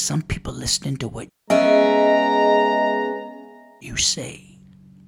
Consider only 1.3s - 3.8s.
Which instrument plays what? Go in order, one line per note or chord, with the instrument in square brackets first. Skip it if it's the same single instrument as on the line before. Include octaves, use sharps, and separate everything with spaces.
[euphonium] G#3 [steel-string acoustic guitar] B3 C#4 G#4 [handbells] D#5 E5 D7 [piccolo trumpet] A#5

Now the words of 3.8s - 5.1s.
you say.